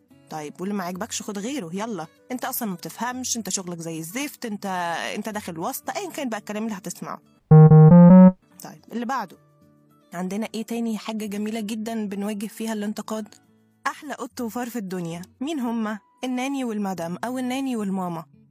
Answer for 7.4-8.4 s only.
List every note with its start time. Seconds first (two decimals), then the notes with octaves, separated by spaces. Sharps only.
7.51 D#3
7.70 D#3
7.91 F3
8.10 F#3